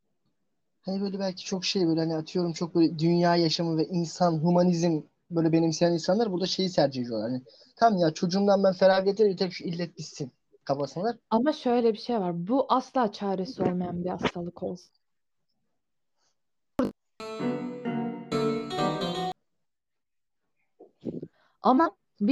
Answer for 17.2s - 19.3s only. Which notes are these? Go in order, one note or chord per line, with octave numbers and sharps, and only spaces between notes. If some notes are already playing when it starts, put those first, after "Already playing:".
Already playing: A3 A4
D3 F#3 B3
D3 F#3 A#3
D3 F#3 A3 A#3 A4
F#4
D#3 F#3 G3 B3 D#4 G4
F3 F4
F#4